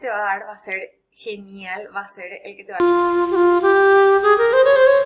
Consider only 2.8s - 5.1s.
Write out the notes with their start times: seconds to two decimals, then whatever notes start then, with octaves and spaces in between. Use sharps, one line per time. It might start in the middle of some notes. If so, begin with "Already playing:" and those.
Already playing: F4
3.31 G4
3.36 F4
3.62 G4
4.23 G#4
4.38 A#4
4.53 C5
4.65 C#5
4.76 C5
4.87 C#5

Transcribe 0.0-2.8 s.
te va a dar va a ser genial, va a ser el que te va